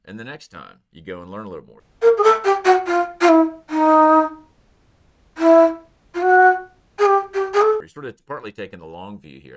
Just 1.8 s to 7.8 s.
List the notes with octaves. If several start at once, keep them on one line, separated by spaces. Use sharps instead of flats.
A#4
G#4
A4
G4
F#4
F4
F4
E4
D#4
E4
F4
F#4
G#4
G4
G4
G#4
A4